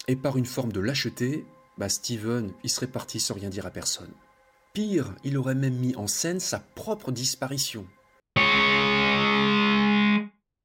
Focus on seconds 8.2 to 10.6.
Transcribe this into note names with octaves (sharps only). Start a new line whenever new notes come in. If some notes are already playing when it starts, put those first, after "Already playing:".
G#3 C#5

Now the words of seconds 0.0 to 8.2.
et par une forme de lâcheté, bah Steven, il serait parti sans rien dire à personne. Pire, il aurait même mis en scène sa propre disparition